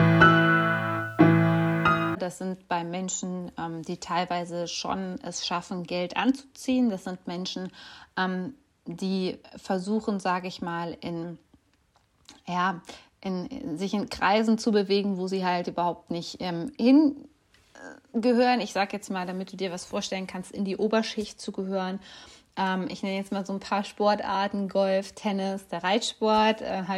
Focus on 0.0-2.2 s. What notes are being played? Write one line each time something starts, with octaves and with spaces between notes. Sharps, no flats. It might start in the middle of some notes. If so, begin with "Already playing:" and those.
Already playing: A2 E3
E6 F#6
A2 E3
D#6 F6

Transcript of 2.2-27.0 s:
Das sind bei Menschen, ähm, die teilweise schon es schaffen, Geld anzuziehen. Das sind Menschen, ähm, die versuchen, sage ich mal, in ja, in, sich in Kreisen zu bewegen, wo sie halt überhaupt nicht ähm, hingehören. Ich sage jetzt mal, damit du dir was vorstellen kannst, in die Oberschicht zu gehören. Ähm, ich nenne jetzt mal so ein paar Sportarten, Golf, Tennis, der Reitsport, äh, habe